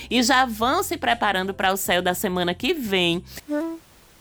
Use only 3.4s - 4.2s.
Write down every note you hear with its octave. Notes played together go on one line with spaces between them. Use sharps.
D4
E4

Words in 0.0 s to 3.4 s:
e já vão se preparando para o céu da semana que vem,